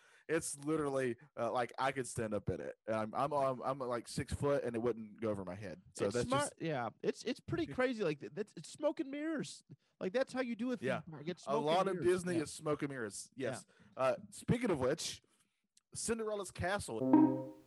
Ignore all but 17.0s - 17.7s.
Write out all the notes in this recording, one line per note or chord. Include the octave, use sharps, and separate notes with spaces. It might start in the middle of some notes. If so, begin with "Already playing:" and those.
Already playing: C3
D#4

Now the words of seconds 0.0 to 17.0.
It's literally uh, like I could stand up in it. I'm I'm I'm, I'm like six foot, and it wouldn't go over my head. So it's that's smart. just yeah, it's it's pretty crazy. Like th- that's it's smoke and mirrors. Like that's how you do it. Yeah. a lot of. Disney Yeah. is smoke and mirrors. Yeah. Yes. Uh, speaking of which, Cinderella's castle.